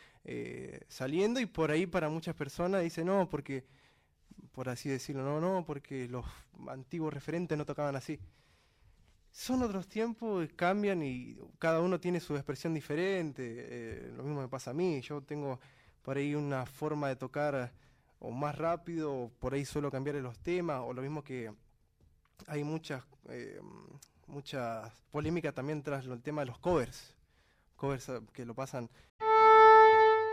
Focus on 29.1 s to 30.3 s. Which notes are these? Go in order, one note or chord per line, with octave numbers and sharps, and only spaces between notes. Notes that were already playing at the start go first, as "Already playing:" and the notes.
A4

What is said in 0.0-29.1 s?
eh, saliendo y por ahí para muchas personas dicen, no, porque, por así decirlo, no, no, porque los antiguos referentes no tocaban así. Son otros tiempos, cambian y cada uno tiene su expresión diferente. Eh, lo mismo me pasa a mí. Yo tengo por ahí una forma de tocar o más rápido, o por ahí solo cambiar los temas, o lo mismo que hay muchas, eh, muchas polémicas también tras el tema de los covers, covers eh, que lo pasan